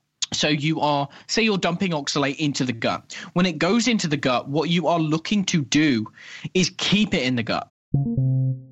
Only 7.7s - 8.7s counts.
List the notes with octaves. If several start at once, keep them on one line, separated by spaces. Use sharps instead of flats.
C#3
A#3
C3